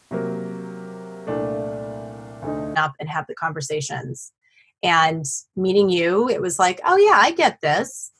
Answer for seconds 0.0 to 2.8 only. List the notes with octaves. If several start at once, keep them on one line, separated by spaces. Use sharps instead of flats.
C3 F#3 A#3
C2 A#2 A3 D4
D2 D3 A3 D#4